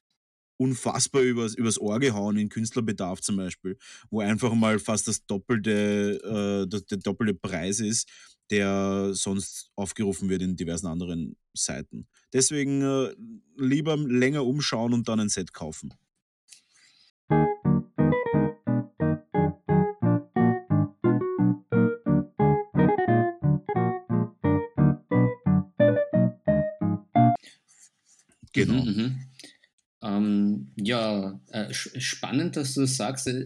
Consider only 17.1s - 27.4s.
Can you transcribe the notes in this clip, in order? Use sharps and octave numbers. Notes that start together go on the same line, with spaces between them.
D#2 D#3 A#3 D#4 G#4
D#2 D3 F#3 A#3
F2 D#3 G#3 B3 D#4 A#4
B4
A#4
D#2 D3 G#3 B3 D#4
B2 G#3 B3 D4
F#2 D#3 A#3 D#4 A#4
F2 D#3 F#3 D4 G#4
F2 D#3 F#3 G#4
A#2 F3 A#3 D4
A#2 F3 A#3 F#4
G#2 D#3 G#3 D4
B2 G#3 B3 D4 F4
F#4
B2 F#3 B3 D4
A#2 F#3 A#3 D#4 A#4
D#2 D3 F#3 A#3 D4
D2 D3 G#3 G#4
F2 D3 F#3 B3 D#4 A#4
G#4
F#4
A#2 G#3 D#4 F4
D#2 D3 F#3
G#4
A#2 F3 A#3 F#4
A#2 F3 G#3
F#2 D3 G#3 D4 A#4
D#2 D3 F#3 A#3 D#4
B1 B2 F#3 D4 B4
F#2 D3 F#3 D4
A#2 G#3 B3 D4 D5
B4
D5
B2 F#3 A#3 D#4 D#5
D#2 D3 G#3 D#5
G#2 F3 G#3 D#4
B2 A#3 D4 F5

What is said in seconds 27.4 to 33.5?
Genau. Mhm, mhm. Ähm, ja, äh, spannend, dass du das sagst.